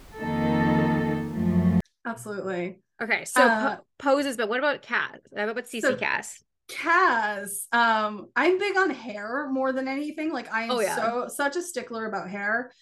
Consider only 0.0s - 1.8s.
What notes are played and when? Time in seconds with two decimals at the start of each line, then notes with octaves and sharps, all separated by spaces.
0.18 F2 D#3 A#3 D#4 A4
1.33 F#2 F3 A3